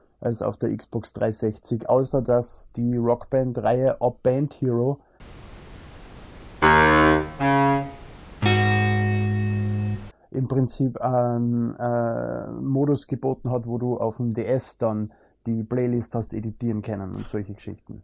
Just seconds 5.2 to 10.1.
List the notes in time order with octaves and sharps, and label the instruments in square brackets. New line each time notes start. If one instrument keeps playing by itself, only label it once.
[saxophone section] D#2
C#3
[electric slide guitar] G#2 F#4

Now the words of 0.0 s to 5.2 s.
als auf der Xbox 360, außer dass die Rockband-Reihe Up Band Hero